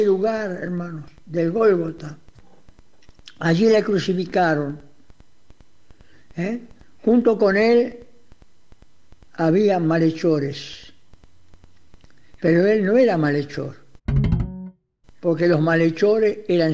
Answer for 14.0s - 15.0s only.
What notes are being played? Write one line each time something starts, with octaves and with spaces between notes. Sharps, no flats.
C#3
G#3
E3
A#2
F#3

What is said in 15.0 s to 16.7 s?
porque los malhechores eran